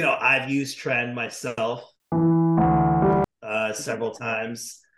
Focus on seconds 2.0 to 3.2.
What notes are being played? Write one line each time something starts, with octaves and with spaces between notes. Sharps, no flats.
E3
D2
G3